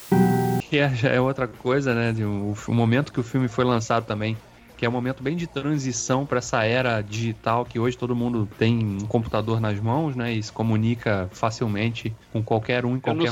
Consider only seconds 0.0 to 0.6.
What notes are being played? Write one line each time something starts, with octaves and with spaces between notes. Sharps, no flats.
E2 B2 F#3 G4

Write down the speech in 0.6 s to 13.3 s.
Que é, já é outra coisa, né? De um- o momento que o filme foi lançado também que é um momento bem de transição para essa era digital que hoje todo mundo tem um computador nas mãos, né, e se comunica facilmente com qualquer um em qualquer